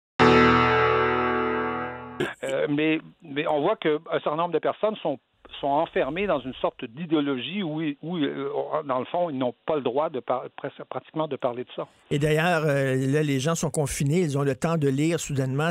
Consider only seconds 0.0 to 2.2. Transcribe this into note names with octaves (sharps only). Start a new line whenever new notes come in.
E2 B2 A4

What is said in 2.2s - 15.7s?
euh, mais mais on voit qu'un certain nombre de personnes sont sont enfermés dans une sorte d'idéologie où, où euh, dans le fond, ils n'ont pas le droit de par- pratiquement de parler de ça. Et d'ailleurs, euh, là, les gens sont confinés, ils ont le temps de lire soudainement.